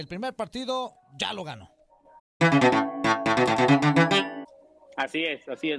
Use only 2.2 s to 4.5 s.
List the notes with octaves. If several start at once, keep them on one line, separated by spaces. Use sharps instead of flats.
E3
C#3
B2
A2
A2
A2
B2
A2
B2
C#3
D3
E3
G3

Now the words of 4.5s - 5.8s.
Así es, así es.